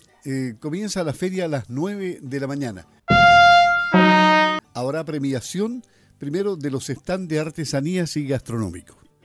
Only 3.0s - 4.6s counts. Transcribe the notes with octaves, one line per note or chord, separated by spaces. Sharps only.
E1 F5
F#3 D#4